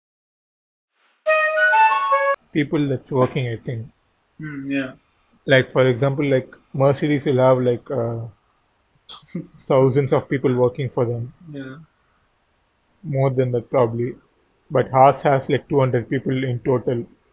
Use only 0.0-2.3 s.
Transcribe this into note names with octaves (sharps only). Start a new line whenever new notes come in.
D#5
F#6
A5
C#6
C#5